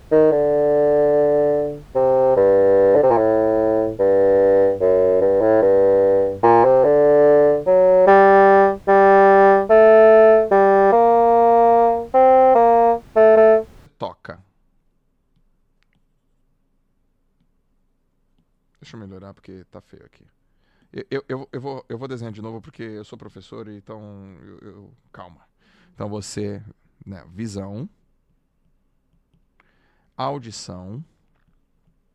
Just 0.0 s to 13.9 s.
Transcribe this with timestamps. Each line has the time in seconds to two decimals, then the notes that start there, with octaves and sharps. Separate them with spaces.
0.12 D#3
0.32 D3
1.95 C3
2.36 G2
2.95 D3
3.03 C3
3.10 A#2
3.18 A2
3.99 G2
4.81 F#2
5.21 G2
5.41 A2
5.62 G2
6.43 A#2
6.64 C3
6.84 D3
7.67 F#3
8.07 G3
8.88 G3
9.70 A3
10.51 G3
10.93 A#3
12.14 C4
12.55 A#3
13.16 A3
13.37 A3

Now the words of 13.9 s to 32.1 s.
toca. Deixa eu melhorar porque tá feio aqui. Eu, eu, eu, eu vou, eu vou desenhar de novo porque eu sou professor, então eu, eu- calma. Então você, né, visão, audição,